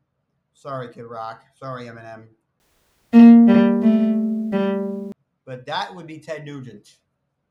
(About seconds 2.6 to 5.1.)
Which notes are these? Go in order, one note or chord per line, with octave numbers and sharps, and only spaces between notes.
A#3
G3
A3
G3